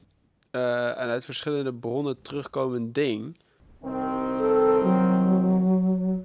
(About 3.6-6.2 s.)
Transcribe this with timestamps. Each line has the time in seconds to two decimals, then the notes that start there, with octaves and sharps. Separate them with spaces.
3.84 C2 D#3 C4
4.40 A4
4.84 F#3